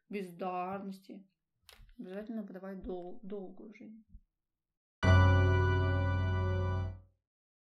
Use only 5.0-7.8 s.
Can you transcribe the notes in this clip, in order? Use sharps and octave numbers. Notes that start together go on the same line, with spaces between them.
G#1 F#2 C3 B5 D6 F#6